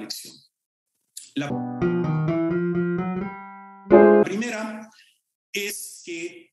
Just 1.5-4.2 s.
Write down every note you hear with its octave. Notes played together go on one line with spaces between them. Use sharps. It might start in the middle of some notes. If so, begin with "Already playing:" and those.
Already playing: B2 G3 B3 D4
F3
D#3
E3
F3
F3
F#3
F#3
G3
G#3 A3 D4 F4 G#4 C5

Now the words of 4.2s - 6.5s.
primera es que